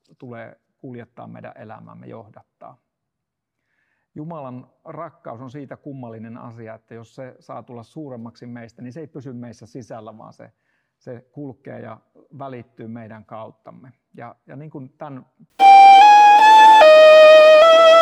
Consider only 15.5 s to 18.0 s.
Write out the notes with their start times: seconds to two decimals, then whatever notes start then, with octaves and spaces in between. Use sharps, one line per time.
15.62 G5
16.01 G#5
16.41 A5
16.81 D#5
17.61 E5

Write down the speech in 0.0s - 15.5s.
tulee kuljettaa meidän elämämme, johdattaa. Jumalan rakkaus on siitä kummallinen asia, että jos se saa tulla suuremmaksi meistä, niin se ei pysy meissä sisällä, vaan se, se kulkee ja välittyy meidän kauttamme. Ja, ja niin kuin tämän